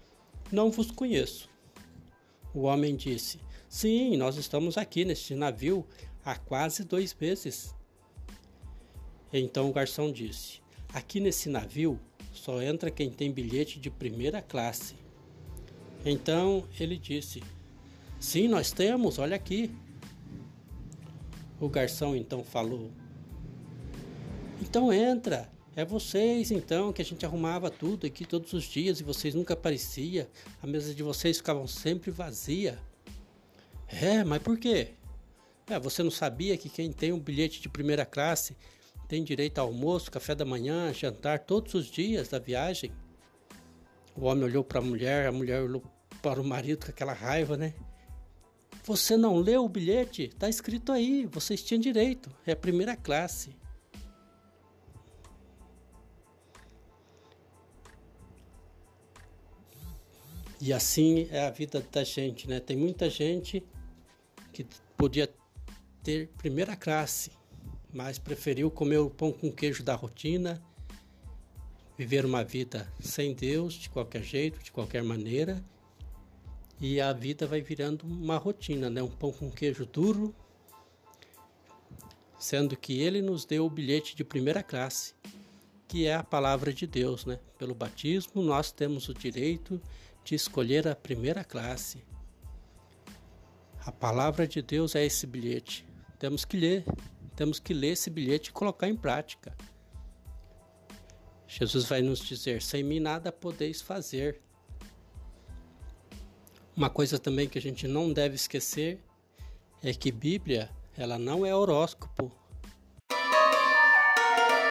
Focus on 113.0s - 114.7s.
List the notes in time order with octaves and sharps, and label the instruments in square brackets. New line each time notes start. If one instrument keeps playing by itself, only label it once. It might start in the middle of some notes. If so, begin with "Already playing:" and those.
[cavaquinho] D5 E5 [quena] B5
[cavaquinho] C#5 D#5 [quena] C6
[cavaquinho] D5 [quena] C6
[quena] A#5
F#5
[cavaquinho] A#4 [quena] F#5
[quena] F5
[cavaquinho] A#4
[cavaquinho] D5 [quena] E5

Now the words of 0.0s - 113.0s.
Não vos conheço. O homem disse: Sim, nós estamos aqui neste navio há quase dois meses. Então o garçom disse: Aqui nesse navio Só entra quem tem bilhete de primeira classe. Então ele disse: Sim, nós temos, olha aqui. O garçom então falou: Então entra. É vocês então que a gente arrumava tudo aqui todos os dias e vocês nunca aparecia. A mesa de vocês ficava sempre vazia. É, mas por quê? É, você não sabia que quem tem um bilhete de primeira classe tem direito a almoço, café da manhã, jantar todos os dias da viagem? O homem olhou para a mulher, a mulher olhou para o marido com aquela raiva, né? Você não leu o bilhete? Está escrito aí, vocês tinham direito, é a primeira classe. E assim é a vida da gente, né? Tem muita gente que podia ter primeira classe, mas preferiu comer o pão com queijo da rotina, viver uma vida sem Deus de qualquer jeito, de qualquer maneira, e a vida vai virando uma rotina, né? Um pão com queijo duro, sendo que ele nos deu o bilhete de primeira classe, que é a palavra de Deus, né? Pelo batismo nós temos o direito de escolher a primeira classe. A palavra de Deus é esse bilhete. Temos que ler, temos que ler esse bilhete e colocar em prática. Jesus vai nos dizer: sem mim nada podeis fazer. Uma coisa também que a gente não deve esquecer é que Bíblia, ela não é horóscopo.